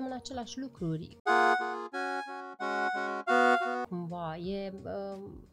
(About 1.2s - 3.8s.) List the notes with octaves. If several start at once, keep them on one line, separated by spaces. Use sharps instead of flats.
A#3 F4 G#4 F#5
A#3 F4 G#4
C#4 F#4 G#5
C#4 F#4
G#3 C#4 F#4 F#5
G#3 C#4 F#4
B3 F#4 F5
B3 F#4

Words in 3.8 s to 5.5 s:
cumva. E, uh,